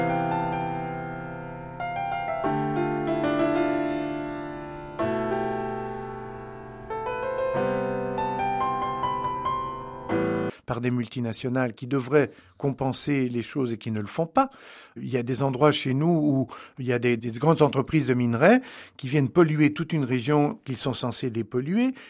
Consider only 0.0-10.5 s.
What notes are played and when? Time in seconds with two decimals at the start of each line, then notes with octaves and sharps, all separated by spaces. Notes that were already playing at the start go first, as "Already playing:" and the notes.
Already playing: C3 E3 B3 F5
0.10 G5
0.31 A5
0.52 G5
1.80 F5
1.96 G5
2.12 F5
2.28 E5
2.44 D3 A3 G4
2.76 F4
3.07 E4
3.24 D4
3.39 E4
3.55 F4
4.99 B2 A3 E4
5.31 G4
6.90 A4
7.06 B4
7.23 C5
7.38 C5
7.54 C3 G3 B3
8.18 A5
8.39 G5
8.60 C6
8.82 C6
9.03 B5
9.24 B5
9.45 C6
10.09 A2 E3 G3 B3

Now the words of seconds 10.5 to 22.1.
par des multinationales qui devraient compenser les choses et qui ne le font pas. Il y a des endroits chez nous où il y a des, grandes entreprises de minerais qui viennent polluer toute une région qu'ils sont censés dépolluer,